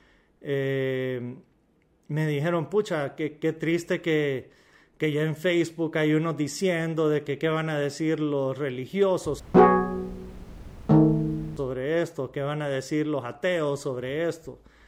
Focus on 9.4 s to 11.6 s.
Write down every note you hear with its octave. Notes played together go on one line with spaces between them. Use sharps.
F#3 B3 F#4 G#4
D#3 A3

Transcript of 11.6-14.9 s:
sobre esto, qué van a decir los ateos sobre esto.